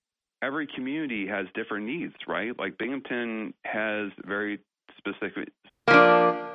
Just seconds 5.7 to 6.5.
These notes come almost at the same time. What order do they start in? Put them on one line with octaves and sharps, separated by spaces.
A#3 F3 D4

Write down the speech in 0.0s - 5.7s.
every community has different needs, right? Like Binghamton has very specific